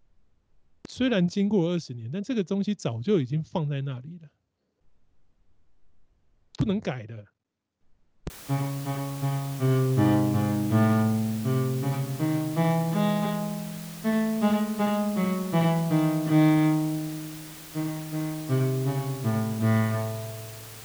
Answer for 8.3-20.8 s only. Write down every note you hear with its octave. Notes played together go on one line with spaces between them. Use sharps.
C#3
C#3
C#3
C3
G#2
G#2
A2
C3
C#3
D#3
E3
G#3
A3
G#3
G#3
F#3
E3
D#3
D#3
D#3
D#3
C3
C#3
A2
A2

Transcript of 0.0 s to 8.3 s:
虽然经过二十年，但这个东西早就已经放在那里了，不能改的。